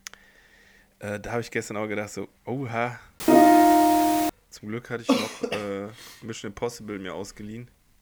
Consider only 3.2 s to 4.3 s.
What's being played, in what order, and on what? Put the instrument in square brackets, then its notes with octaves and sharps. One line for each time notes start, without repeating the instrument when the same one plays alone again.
[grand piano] D#4 F4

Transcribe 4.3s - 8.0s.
zum Glück hatte ich noch äh, Mission Impossible mir ausgeliehen.